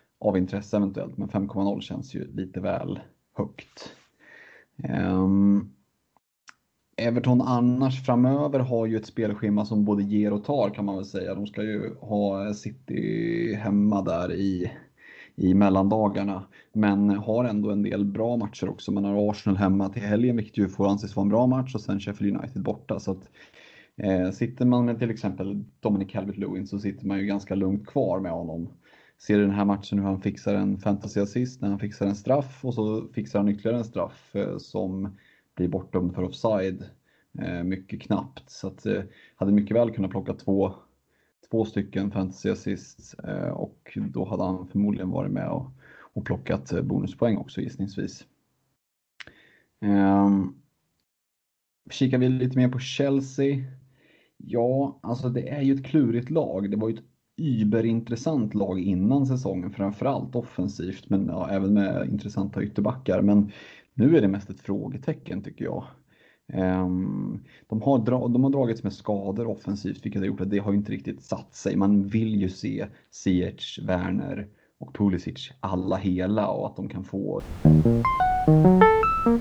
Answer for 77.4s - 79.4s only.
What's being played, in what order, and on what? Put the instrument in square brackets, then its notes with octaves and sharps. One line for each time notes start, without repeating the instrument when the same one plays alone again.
[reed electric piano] D#2
A#2
C6
F#5
D#3
F#3
A4
E6
A#3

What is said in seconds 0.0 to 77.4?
av intresse eventuellt, men 5,0 känns ju lite väl högt. Um, Everton annars framöver har ju ett spelschema som både ger och tar kan man väl säga. De ska ju ha City hemma där i, i mellandagarna. Men har ändå en del bra matcher också. Man har Arsenal hemma till helgen vilket ju får anses vara en bra match och sen Sheffield United borta. Så att, eh, sitter man med till exempel Dominic Calvert-Lewin så sitter man ju ganska lugnt kvar med honom ser den här matchen hur han fixar en fantasy assist när han fixar en straff och så fixar han ytterligare en straff eh, som blir bortdömd för offside eh, mycket knappt. Så att eh, hade mycket väl kunnat plocka två, två stycken fantasy assists eh, och då hade han förmodligen varit med och, och plockat eh, bonuspoäng också gissningsvis. Um, kikar vi lite mer på Chelsea. Ja, alltså det är ju ett klurigt lag. Det var ju ett überintressant lag innan säsongen, framförallt offensivt, men ja, även med intressanta ytterbackar. Men nu är det mest ett frågetecken tycker jag. Ehm, de, har dra de har dragits med skador offensivt, vilket har gjort att det har inte riktigt satt sig. Man vill ju se Ziyech, Werner och Pulisic alla hela och att de kan få